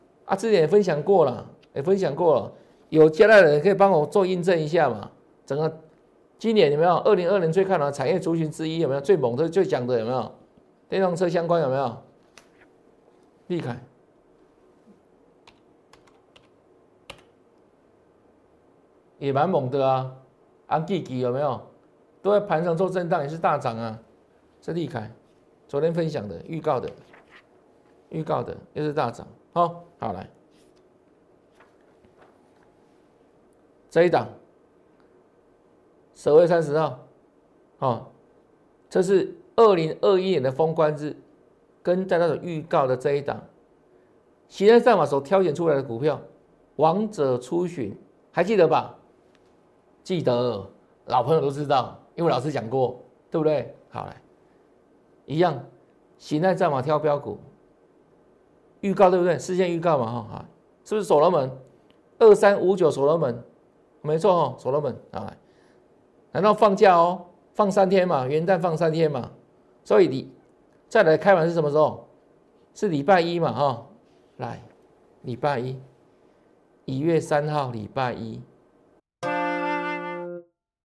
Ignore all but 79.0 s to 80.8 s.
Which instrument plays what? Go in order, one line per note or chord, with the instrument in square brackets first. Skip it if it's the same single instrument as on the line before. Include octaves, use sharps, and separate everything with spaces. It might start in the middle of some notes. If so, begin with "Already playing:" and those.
[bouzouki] F3 [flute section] D4